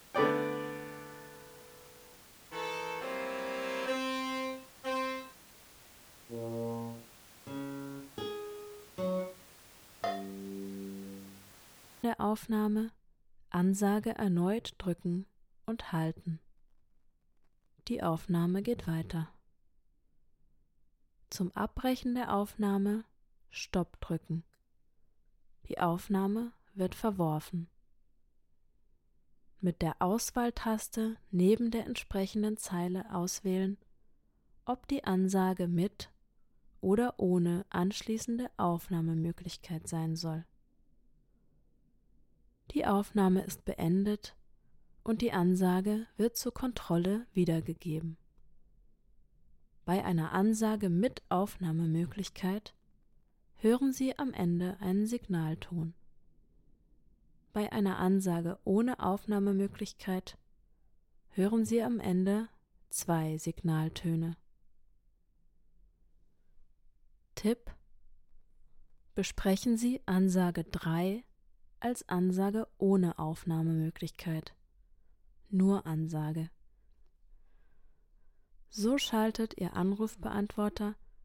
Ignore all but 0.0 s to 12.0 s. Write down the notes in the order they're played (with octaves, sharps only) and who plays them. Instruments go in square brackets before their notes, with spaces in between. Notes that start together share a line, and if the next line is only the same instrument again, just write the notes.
[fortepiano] D3 A3 B3 D5 G5
[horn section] D#3 E3 A4
F#3 G3 A#3 C4 E4 F4
C4
C4
[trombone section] A#2
[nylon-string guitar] C#3
G#4
F#3
[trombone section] G2 [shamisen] D#5 F5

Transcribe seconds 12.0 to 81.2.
der Aufnahme Ansage erneut drücken und halten. Die Aufnahme geht weiter. Zum Abbrechen der Aufnahme Stopp drücken. Die Aufnahme wird verworfen. Mit der Auswahltaste neben der entsprechenden Zeile auswählen, ob die Ansage mit oder ohne anschließende Aufnahmemöglichkeit sein soll. Die Aufnahme ist beendet und die Ansage wird zur Kontrolle wiedergegeben. Bei einer Ansage mit Aufnahmemöglichkeit hören Sie am Ende einen Signalton. Bei einer Ansage ohne Aufnahmemöglichkeit hören Sie am Ende zwei Signaltöne. Tipp Besprechen Sie Ansage 3 als Ansage ohne Aufnahmemöglichkeit. Nur Ansage. So schaltet Ihr Anrufbeantworter